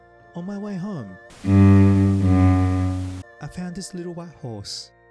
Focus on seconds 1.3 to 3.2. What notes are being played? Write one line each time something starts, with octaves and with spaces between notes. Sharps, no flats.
G2
F#2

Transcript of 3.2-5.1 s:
I found this little white horse.